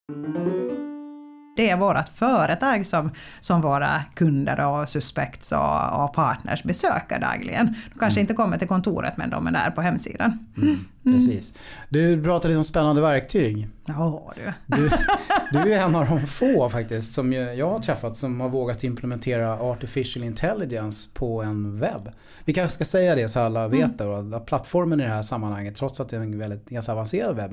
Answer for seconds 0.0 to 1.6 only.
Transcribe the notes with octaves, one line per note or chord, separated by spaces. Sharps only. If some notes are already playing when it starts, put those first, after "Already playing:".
D3
D#3
F3
F#3
B3
D4